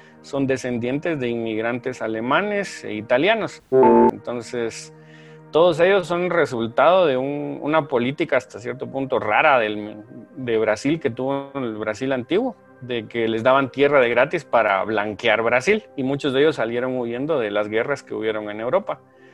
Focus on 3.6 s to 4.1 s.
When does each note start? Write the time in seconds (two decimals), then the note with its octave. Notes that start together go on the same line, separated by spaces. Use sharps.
3.72 C3
3.82 A#2 A5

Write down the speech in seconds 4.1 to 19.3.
Entonces, todos ellos son resultado de una política hasta cierto punto rara de Brasil que tuvo el Brasil antiguo, de que les daban tierra de gratis para blanquear Brasil y muchos de ellos salieron huyendo de las guerras que hubieron en Europa.